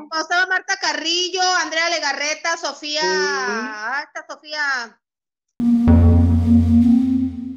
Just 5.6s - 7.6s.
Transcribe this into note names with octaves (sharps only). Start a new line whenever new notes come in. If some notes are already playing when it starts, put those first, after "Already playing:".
Already playing: A#3
F2
C4